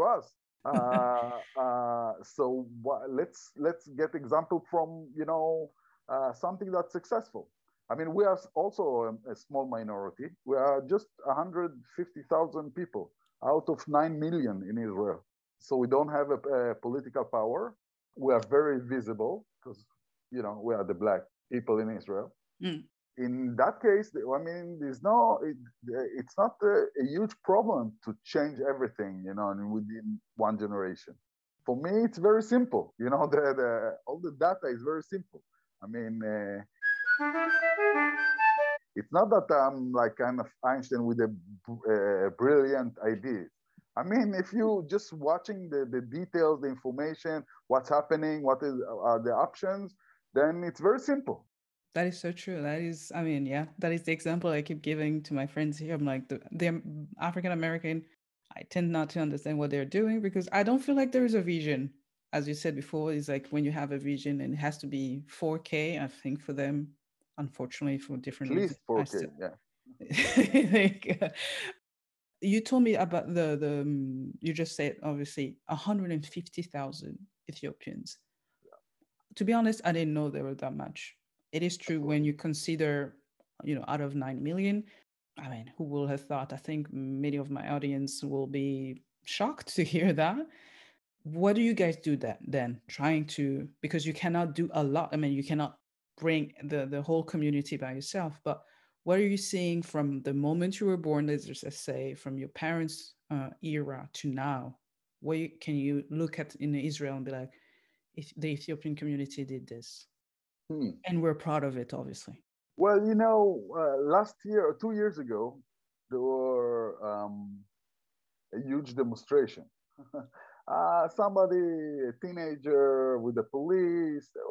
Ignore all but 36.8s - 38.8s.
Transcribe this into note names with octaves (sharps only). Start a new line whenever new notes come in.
G#6
F#6
D4
E4
G6
E5
G#4
D4
G6
A5
D5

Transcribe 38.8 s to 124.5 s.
it's not that I'm like kind of Einstein with a, a brilliant idea. I mean, if you just watching the, the details, the information, what's happening, what is are the options, then it's very simple. That is so true. That is, I mean, yeah, that is the example I keep giving to my friends here. I'm like, the, they're African American. I tend not to understand what they're doing because I don't feel like there is a vision. As you said before, is like when you have a vision and it has to be 4K. I think for them, unfortunately for different At least 4K, yeah. like, uh, you told me about the the um, you just said obviously 150,000 Ethiopians. Yeah. To be honest, I didn't know there were that much. It is true when you consider, you know, out of 9 million, I mean, who will have thought? I think many of my audience will be shocked to hear that. what do you guys do that then trying to because you cannot do a lot i mean you cannot bring the the whole community by yourself but what are you seeing from the moment you were born let's just say from your parents uh, era to now what you, can you look at in israel and be like if the ethiopian community did this hmm. and we're proud of it obviously well you know uh, last year or two years ago there were um, a huge demonstration uh, somebody, a teenager with the police.